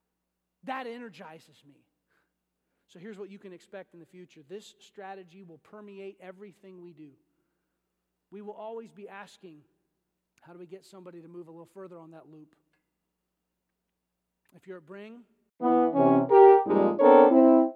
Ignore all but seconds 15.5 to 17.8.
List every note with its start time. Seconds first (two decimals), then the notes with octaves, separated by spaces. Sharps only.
15.62 E3 B3
15.94 C3 E3 C#4
16.30 G4 A#4
16.66 F2 A#2 G3 G#3 D#4
17.00 B3 C4 D4 A4 A#4 C#5
17.30 C4 E4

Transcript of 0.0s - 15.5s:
that energizes me. So here's what you can expect in the future this strategy will permeate everything we do. We will always be asking, how do we get somebody to move a little further on that loop? If you're at Bring,